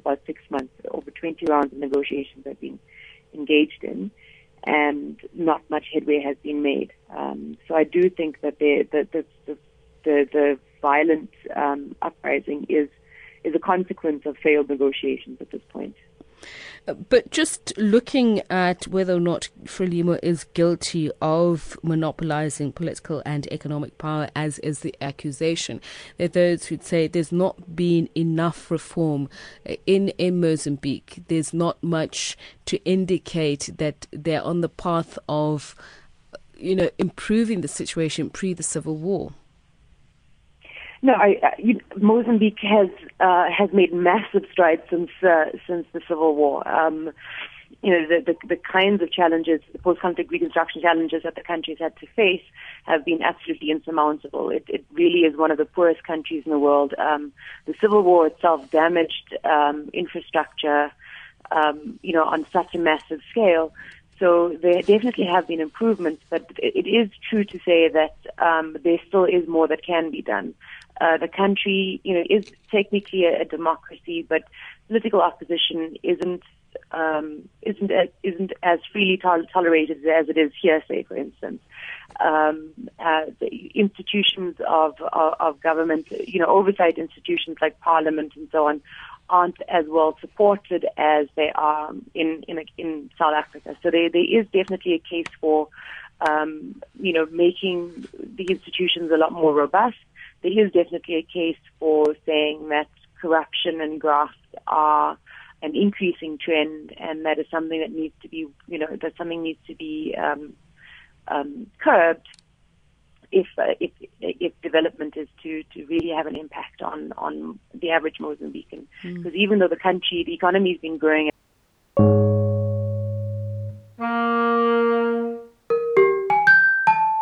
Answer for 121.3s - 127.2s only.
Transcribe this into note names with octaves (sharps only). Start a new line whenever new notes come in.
G#2 C#5
A#3
A#4
G4
G#5
G6
A5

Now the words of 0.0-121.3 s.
about six months. Over 20 rounds of negotiations have been engaged in, and not much headway has been made. Um, so I do think that the the the, the, the, violent um, uprising is is a consequence of failed negotiations at this point. But just looking at whether or not Frelimo is guilty of monopolizing political and economic power, as is the accusation, there are those who'd say there's not been enough reform in, in Mozambique. There's not much to indicate that they're on the path of, you know, improving the situation pre the civil war. No, I, uh, you, Mozambique has uh, has made massive strides since uh, since the civil war. Um, you know, the, the, the kinds of challenges, the post-conflict reconstruction challenges that the country's had to face have been absolutely insurmountable. It, it really is one of the poorest countries in the world. Um, the civil war itself damaged um, infrastructure, um, you know, on such a massive scale. So there definitely have been improvements, but it is true to say that um, there still is more that can be done. Uh, the country, you know, is technically a, a democracy, but political opposition isn't um, isn't isn't as freely to- tolerated as it is here, say, for instance. Um, uh, the institutions of, of, of government, you know, oversight institutions like Parliament and so on, aren't as well supported as they are in in in South Africa. So there there is definitely a case for, um, you know, making the institutions a lot more robust there is definitely a case for saying that corruption and graft are an increasing trend, and that is something that needs to be, you know, that something needs to be um, um, curbed if, uh, if if development is to to really have an impact on on the average Mozambican. Because mm. even though the country, the economy has been growing